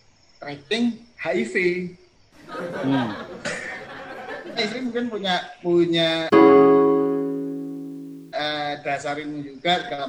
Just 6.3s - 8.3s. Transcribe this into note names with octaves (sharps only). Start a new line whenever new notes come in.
E3 C#4 F#4 G#4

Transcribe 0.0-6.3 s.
tracking HIV. Hmm. Istri mungkin punya punya